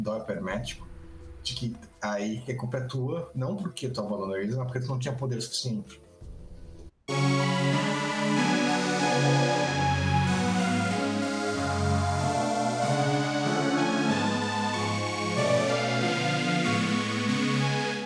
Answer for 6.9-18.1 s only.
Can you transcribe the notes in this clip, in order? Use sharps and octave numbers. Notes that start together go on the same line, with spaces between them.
C#3 F#3 C#4 C#6
B5
D3 G#3 D4
D3 F#3 B3 D4 G#5
F#5
C#3 F3 B3 D4 G#5
F2 C#3 F#3 G#5
G#2 F#3 B3 F#5
F5
G#2 G#3 C#4
F5
F#2 C#3 G#3
B2 A3 D4
C#3 G#3 D4 F#5
D3 F3 A3 C#4 F#5
G#5
G#2 G#3 B3 A5
A5
G#2 F3 G#3 C#6
C#6
B2 A3 C#4 D5
F5
D3 F3 B3 F5
A2 G#3 B3 C#6
C#3 G#3 B3 C#6
G#5